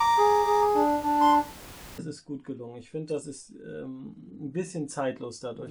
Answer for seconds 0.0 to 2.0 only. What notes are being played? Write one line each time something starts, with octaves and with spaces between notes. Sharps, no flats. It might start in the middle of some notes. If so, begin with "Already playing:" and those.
Already playing: A#5 D6
G#4
G#4
D4
D4
C6